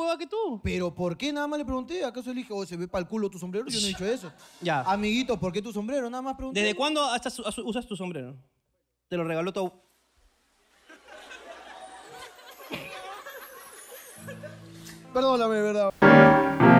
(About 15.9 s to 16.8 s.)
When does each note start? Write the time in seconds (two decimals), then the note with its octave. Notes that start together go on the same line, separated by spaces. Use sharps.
16.02 D#3 G3 A#3 C#4
16.60 C3 F3 A#3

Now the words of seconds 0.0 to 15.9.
huevada que tú. Pero ¿por qué nada más le pregunté? ¿Acaso le dije, oh, se ve para el culo tu sombrero? Yo no he dicho eso. Ya. Amiguito, ¿por qué tu sombrero? Nada más pregunté. ¿Desde cuándo hasta su- asu- usas tu sombrero? Te lo regaló tu... Perdóname, de verdad.